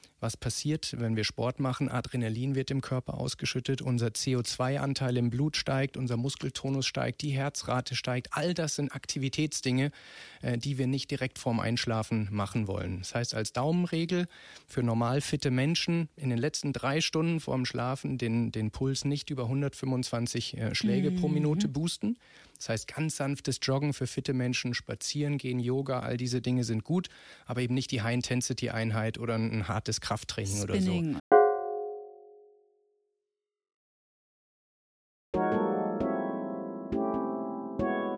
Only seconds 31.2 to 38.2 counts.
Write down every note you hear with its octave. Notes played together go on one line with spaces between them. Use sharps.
F#4 G#4 C5 C#5 F5 F#5
F3 G#3 D#4 F#4 A#4 C#5
G3 G#3 A#3 A4
C4 E4 C#5 E5
A3 C#4 E4 G4
C4
G#3 B3 E4 F#4 C#5